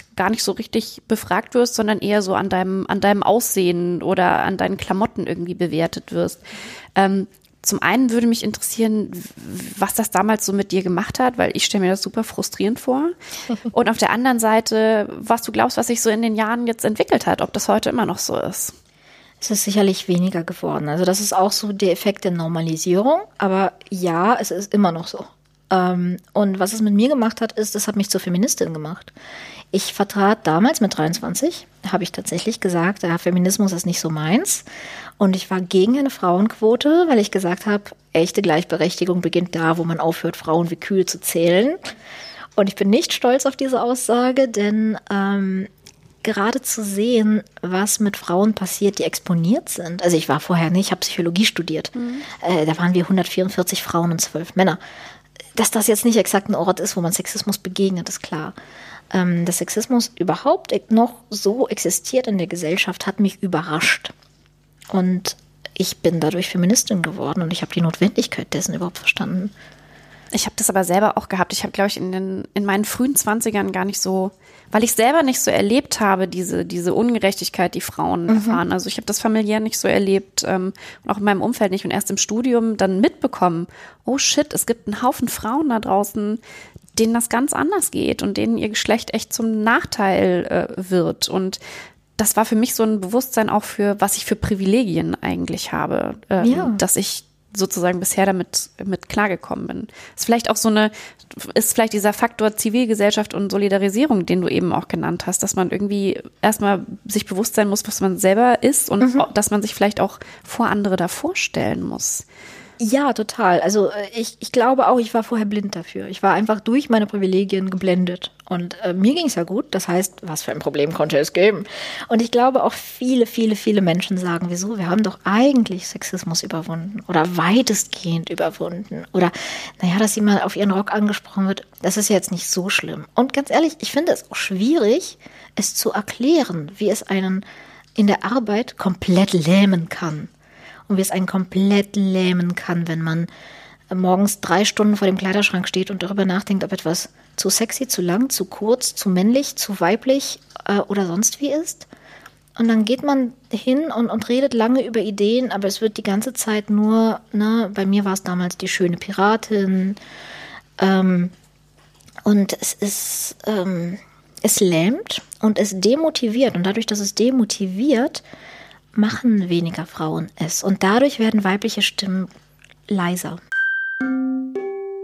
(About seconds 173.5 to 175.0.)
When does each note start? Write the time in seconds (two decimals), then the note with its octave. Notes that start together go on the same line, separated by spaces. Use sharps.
173.52 G6
174.01 C4
174.55 G4